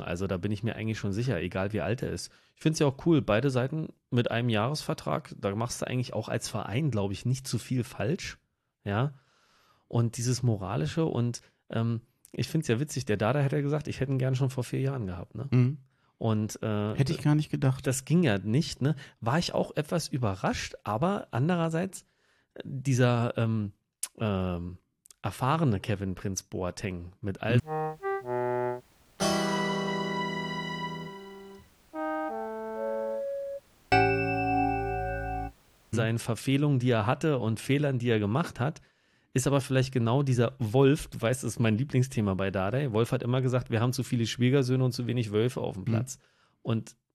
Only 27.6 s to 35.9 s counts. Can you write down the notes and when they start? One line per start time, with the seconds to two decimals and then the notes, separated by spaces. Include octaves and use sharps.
27.64 D#3
28.02 G4
28.24 B2
29.20 E2 G3 E4 F#4 D#5 B5
31.94 D#4 G5
32.30 A3
32.76 C#5
33.92 A1 C#4 G4 F#5 G5 E7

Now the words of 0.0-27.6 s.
Also da bin ich mir eigentlich schon sicher, egal wie alt er ist. Ich finde es ja auch cool, beide Seiten mit einem Jahresvertrag. Da machst du eigentlich auch als Verein, glaube ich, nicht zu viel falsch. Ja. Und dieses Moralische und ähm, ich finde es ja witzig, der Dada hätte gesagt, ich hätte ihn gern schon vor vier Jahren gehabt. Ne? Mhm. Und äh, hätte ich gar nicht gedacht. Das ging ja nicht. Ne? War ich auch etwas überrascht, aber andererseits dieser ähm, ähm, erfahrene Kevin Prinz Boateng mit all mhm.